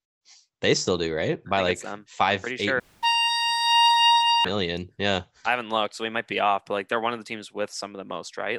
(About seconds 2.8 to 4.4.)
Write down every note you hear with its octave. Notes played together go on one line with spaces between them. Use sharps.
A#5